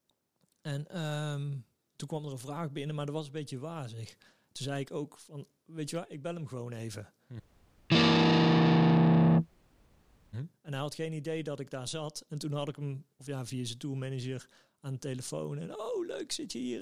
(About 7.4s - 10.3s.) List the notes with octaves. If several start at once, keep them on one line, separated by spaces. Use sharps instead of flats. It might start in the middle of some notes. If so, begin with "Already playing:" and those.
E3 A#3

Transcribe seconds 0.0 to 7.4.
En ehm, toen kwam er een vraag binnen, maar dat was een beetje wazig. Toen zei ik ook van, weet je wat, ik bel hem gewoon even.